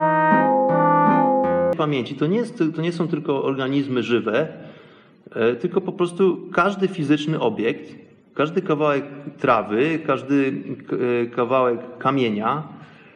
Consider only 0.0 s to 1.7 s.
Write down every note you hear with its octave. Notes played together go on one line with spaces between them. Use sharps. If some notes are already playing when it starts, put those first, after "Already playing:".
Already playing: E3 D#4
G#3 C4 F4
E3 D4
G#3 C4 F4
F2